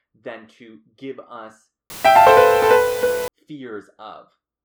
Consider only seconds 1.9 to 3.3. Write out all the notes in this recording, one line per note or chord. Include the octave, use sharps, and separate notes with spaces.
E5 G5
F5 A5
A4 C5
B4
A4
B4
B4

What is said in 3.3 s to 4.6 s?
fears of